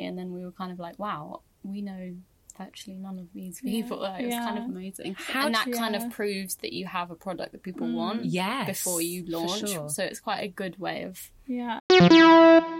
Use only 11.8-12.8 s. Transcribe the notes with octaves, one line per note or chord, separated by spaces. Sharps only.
F#4
F3
E4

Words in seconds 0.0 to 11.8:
And then we were kind of like, wow, we know virtually none of these Yeah. people. Like, It's kind of amazing. How and that do- kind yeah. of proves that you have a product that people Mm. want Yes, before you launch. sure. So it's quite a good way of Yeah.